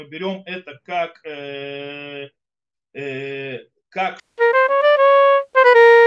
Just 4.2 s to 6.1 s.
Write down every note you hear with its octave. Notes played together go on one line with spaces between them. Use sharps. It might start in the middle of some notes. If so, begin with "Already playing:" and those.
A#4
C5
C#5
D5
C#5
C5
B4
A#4